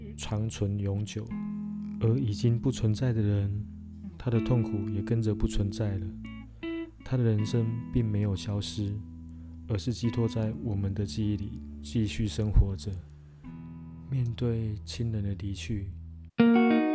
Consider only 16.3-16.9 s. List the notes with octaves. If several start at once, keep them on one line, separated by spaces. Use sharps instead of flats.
A#3
F#4
D#4